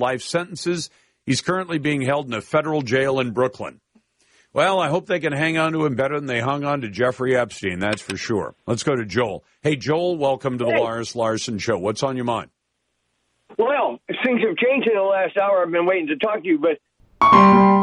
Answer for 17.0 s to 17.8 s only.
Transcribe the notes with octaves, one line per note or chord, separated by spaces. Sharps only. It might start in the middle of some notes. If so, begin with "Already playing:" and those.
C#6
G3 C6
G3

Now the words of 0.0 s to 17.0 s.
life sentences. He's currently being held in a federal jail in Brooklyn. Well, I hope they can hang on to him better than they hung on to Jeffrey Epstein. That's for sure. Let's go to Joel. Hey, Joel, welcome to the Hey. Lars Larson Show. What's on your mind? Well, things have changed in the last hour. I've been waiting to talk to you, but